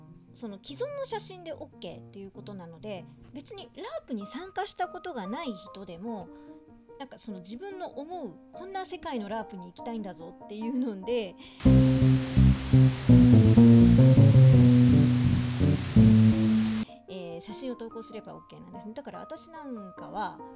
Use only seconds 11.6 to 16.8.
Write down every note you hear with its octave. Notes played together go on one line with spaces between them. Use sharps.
C2 C3 C4
C3
C2
C3
A#1 B2 B3
A2 A3
A2
A#2 A#3
A#1
C3 C4
A2 C#3 C#4
C3 C4
F#1 B2 B3
F#2 D3
F#1
F#2 D3
B1 A2 A3
A2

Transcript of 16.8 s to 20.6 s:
えー、写真を投稿すれば OK なんですねだから私なんかは